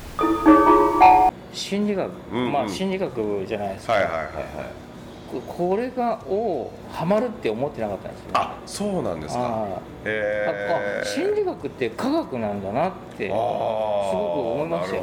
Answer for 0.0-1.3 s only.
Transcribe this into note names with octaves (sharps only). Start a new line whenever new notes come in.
E4 A4 D#6
D#4 G#4 C#5
F4 G#4 A#5
F#5 A5 A#5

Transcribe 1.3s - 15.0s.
う心理学、うんうん。まあ心理学じゃないですか、はいはいはいはい。ここれがをハマるって思ってなかったんですよ、ね、あそうなんですか。あーえー。あ心理学って科学なんだなってすごく思いましたよ。